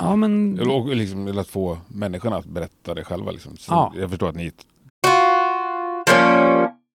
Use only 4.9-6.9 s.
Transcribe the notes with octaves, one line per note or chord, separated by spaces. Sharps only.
F4 F#4
F3 G3 A#3 C#4